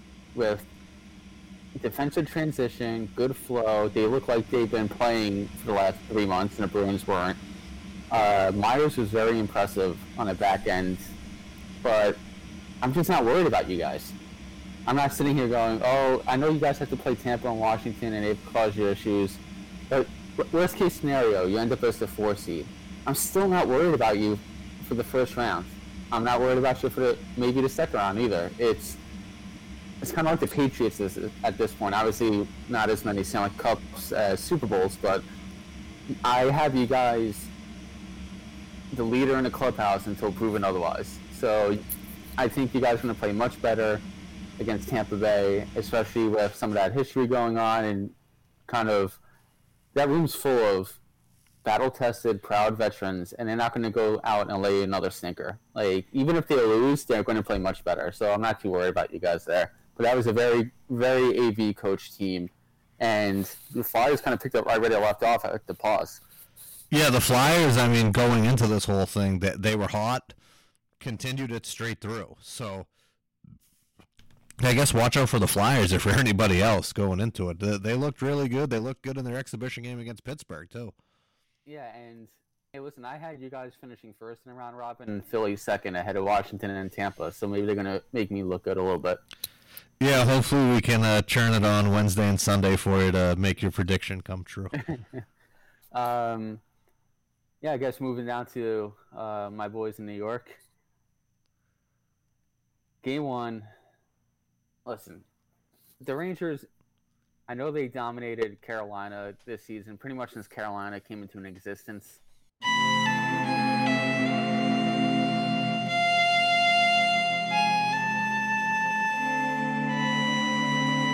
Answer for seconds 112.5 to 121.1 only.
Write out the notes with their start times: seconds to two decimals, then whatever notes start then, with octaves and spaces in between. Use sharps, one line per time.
112.64 C3 E3 A3 C4 B5
113.06 A5
113.46 G#5
113.87 E5
114.27 F5
115.88 C3 F3 G#3 F5
117.52 G#5
117.92 A5
119.13 D3 A3 C4
119.94 B5